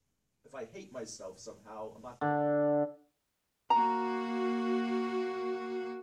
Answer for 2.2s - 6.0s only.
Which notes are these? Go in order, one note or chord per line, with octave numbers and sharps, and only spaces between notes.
D3
A#3 F#4 A#5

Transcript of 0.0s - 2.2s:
if I hate myself somehow, I'm not